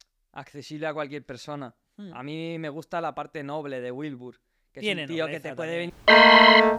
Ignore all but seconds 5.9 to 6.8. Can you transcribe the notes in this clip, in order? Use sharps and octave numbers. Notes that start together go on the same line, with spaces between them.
A3 A#3 D#5 B5 C6 G6